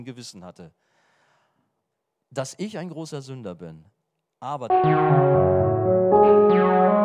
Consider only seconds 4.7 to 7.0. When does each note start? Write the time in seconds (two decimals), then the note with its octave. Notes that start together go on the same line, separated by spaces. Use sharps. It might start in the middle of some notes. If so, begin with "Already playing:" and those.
Already playing: F#4
4.84 D#3
5.09 C#3
5.35 F#2
5.60 A2
5.85 F#3
6.11 G#3 G#4
6.50 F#3
6.88 G#3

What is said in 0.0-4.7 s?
Gewissen hatte. Dass ich ein großer Sünder bin aber